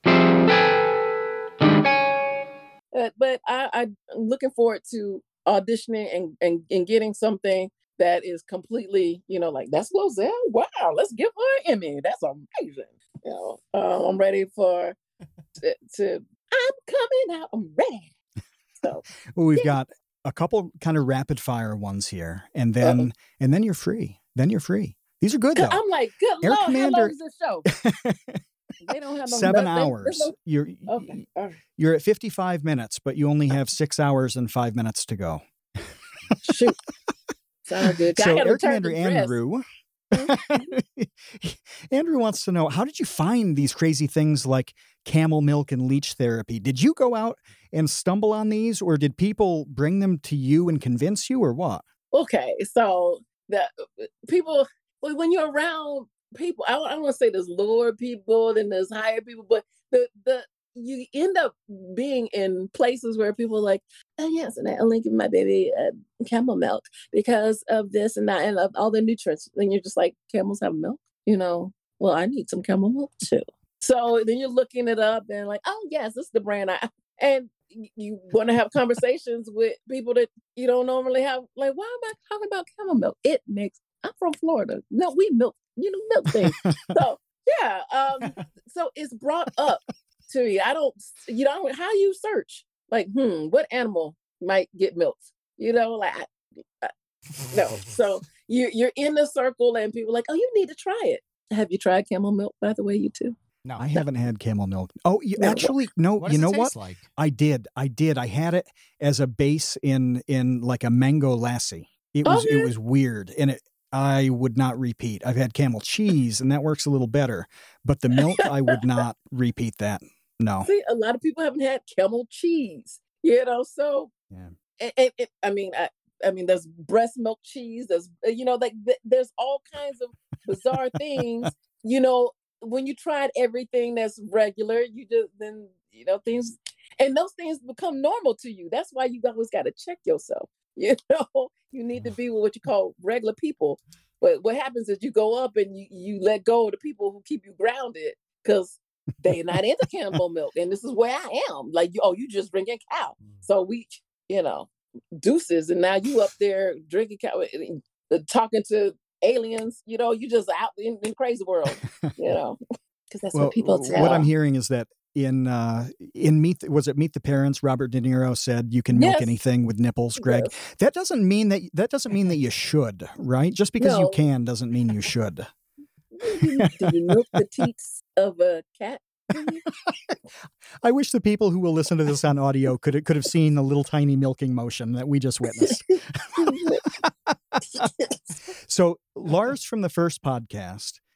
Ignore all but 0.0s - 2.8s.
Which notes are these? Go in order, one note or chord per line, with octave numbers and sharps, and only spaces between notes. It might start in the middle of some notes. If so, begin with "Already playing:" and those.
F3 G3 C4 G#4 C5 E5
A4 B4 G5 G#5
D3 D#3 G3 G#3 D4
C#5 G#5